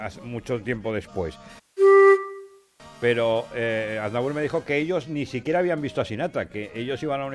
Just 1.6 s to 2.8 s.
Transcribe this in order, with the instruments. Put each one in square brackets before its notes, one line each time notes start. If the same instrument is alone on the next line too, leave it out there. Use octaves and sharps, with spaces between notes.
[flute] G4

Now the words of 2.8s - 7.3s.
Pero eh, me dijo que ellos ni siquiera habían visto a Sinatra, que ellos iban a un